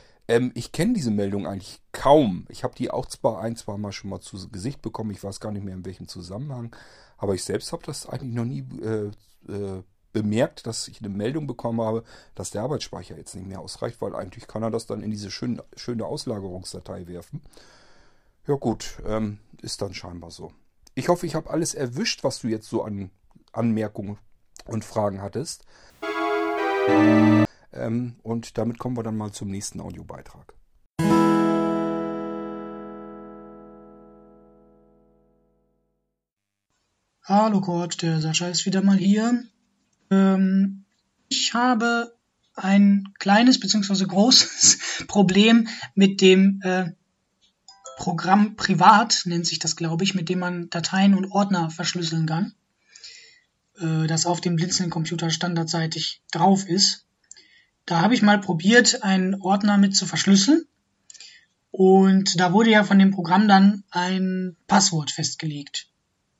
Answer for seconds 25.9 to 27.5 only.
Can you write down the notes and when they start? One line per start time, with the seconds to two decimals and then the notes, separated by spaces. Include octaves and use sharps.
26.02 E4 G#4 F5 C#6
26.57 G4 B4 D#5 G5
26.87 A2 D#4 D5 E5 A5 B6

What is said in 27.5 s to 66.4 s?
Ähm, und damit kommen wir dann mal zum nächsten Audiobeitrag. Hallo Kurt, der Sascha ist wieder mal hier. Ähm, ich habe ein kleines bzw. großes Problem mit dem äh, Programm Privat, nennt sich das, glaube ich, mit dem man Dateien und Ordner verschlüsseln kann, äh, das auf dem Blinzeln-Computer standardseitig drauf ist. Da habe ich mal probiert, einen Ordner mit zu verschlüsseln. Und da wurde ja von dem Programm dann ein Passwort festgelegt